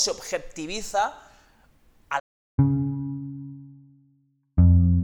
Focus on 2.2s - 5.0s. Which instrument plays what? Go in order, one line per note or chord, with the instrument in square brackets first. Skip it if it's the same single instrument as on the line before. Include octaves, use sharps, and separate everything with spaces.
[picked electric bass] C#3
F2